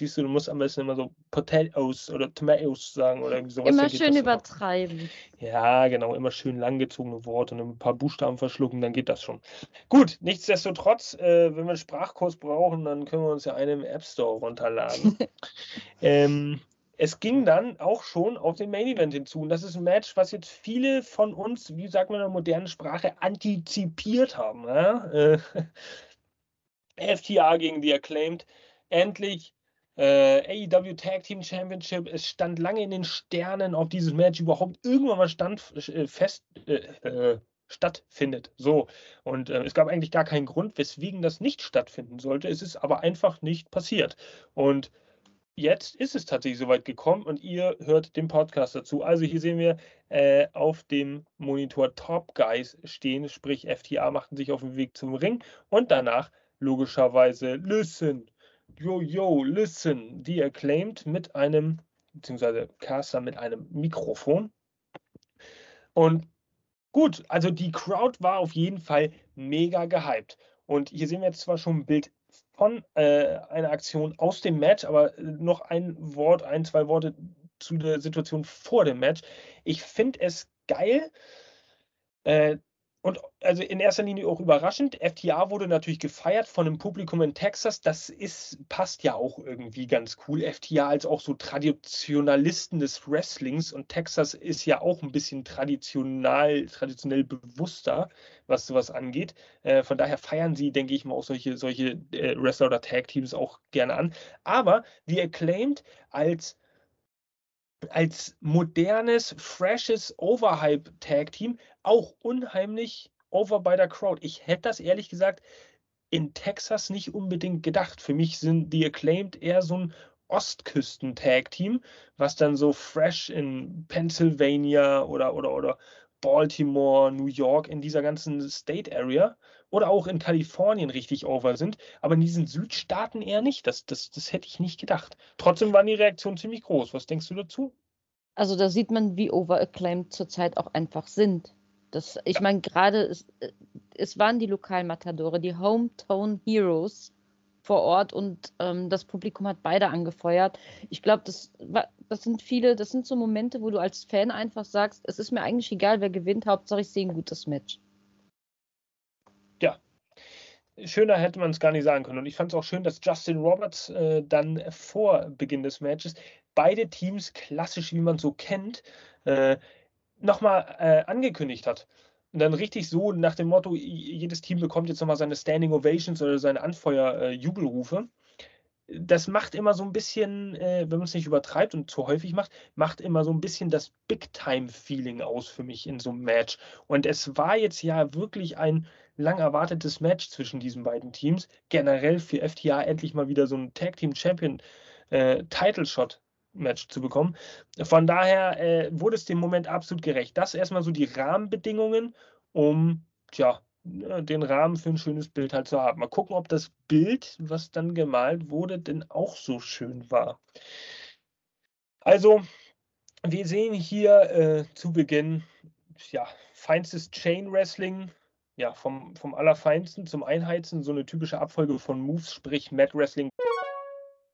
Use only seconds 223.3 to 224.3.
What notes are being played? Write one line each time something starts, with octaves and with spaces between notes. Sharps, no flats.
B4
A#4
C#6
F#5
C#5